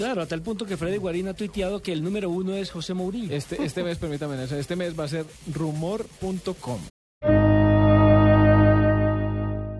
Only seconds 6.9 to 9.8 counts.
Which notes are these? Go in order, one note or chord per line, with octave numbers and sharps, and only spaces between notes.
G#1 D#4